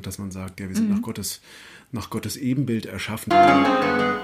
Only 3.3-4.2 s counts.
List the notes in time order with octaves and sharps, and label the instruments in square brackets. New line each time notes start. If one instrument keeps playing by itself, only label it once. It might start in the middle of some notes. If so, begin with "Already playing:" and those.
[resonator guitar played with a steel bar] G2 F4
C4
G#3 C#4
G#3 C4
G2 B3
G#3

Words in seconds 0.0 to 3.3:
dass man sagt, ja, wir sind nach, Gottes, nach Gottes Ebenbild erschaffen.